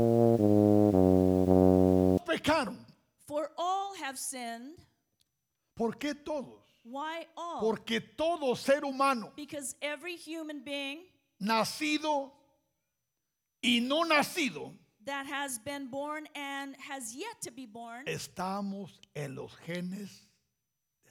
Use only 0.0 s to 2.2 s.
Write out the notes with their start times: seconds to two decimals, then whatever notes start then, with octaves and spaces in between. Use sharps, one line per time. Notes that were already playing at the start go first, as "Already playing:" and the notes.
Already playing: A#2
0.39 G#2
0.93 F#2
1.47 F#2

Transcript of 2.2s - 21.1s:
pecaron. For all have sinned. ¿Por qué todos? Why all? Porque todo ser humano, because every human being nacido y no nacido, that has been born and has yet to be born, estamos en los genes de